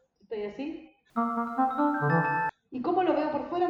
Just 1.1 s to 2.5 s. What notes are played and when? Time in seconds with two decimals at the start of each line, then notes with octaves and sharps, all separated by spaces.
1.16 A#3 E6
1.37 A#3
1.47 F6
1.58 C4
1.71 E6
1.78 D4 F6
1.94 G6
2.02 D3
2.09 E3 A5 A6
2.25 A5 A6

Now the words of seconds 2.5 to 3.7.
¿Y cómo lo veo por fuera?